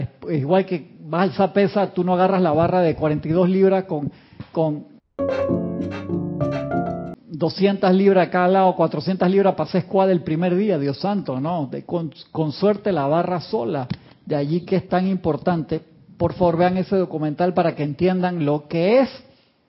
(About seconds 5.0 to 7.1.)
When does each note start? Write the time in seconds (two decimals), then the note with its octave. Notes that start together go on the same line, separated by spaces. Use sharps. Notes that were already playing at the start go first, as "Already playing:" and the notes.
5.19 F#2 C#5
5.29 C5
5.38 C#5
5.49 C#3 F3 A3
5.79 G2
6.09 D3 F3
6.41 C#2 D5
6.55 E5
6.71 C#3 F3 A#3 F5
6.86 E5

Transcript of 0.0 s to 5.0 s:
Es, igual que vas pesa, tú no agarras la barra de 42 libras con, con